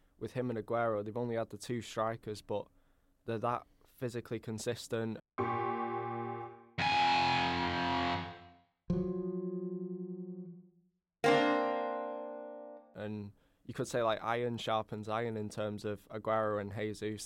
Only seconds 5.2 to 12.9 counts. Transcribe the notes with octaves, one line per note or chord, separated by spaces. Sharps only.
A#2 G4 C6 C#6
F2 G#5
F3 F#3
A#3 C4 D4